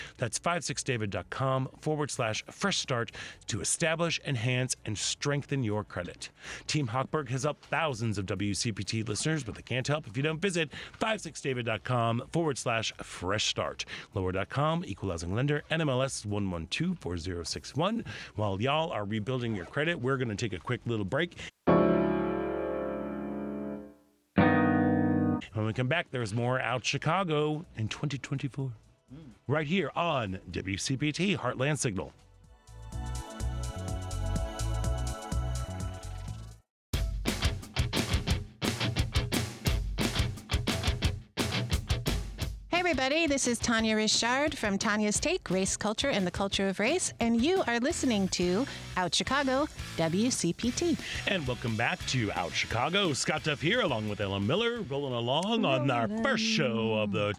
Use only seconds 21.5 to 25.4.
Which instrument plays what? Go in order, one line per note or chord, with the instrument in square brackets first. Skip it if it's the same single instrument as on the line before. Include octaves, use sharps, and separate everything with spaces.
[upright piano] C#2 F3 F#3 D4 E4 C#6
[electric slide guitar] G2 D#3 B3 D#4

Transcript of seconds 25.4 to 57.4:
When we come back, there's more out Chicago in 2024. Hmm. Right here on WCPT Heartland Signal. Everybody. This is Tanya Richard from Tanya's Take Race Culture and the Culture of Race, and you are listening to Out Chicago WCPT. And welcome back to Out Chicago. Scott Duff here, along with Ellen Miller, rolling along on our first show of the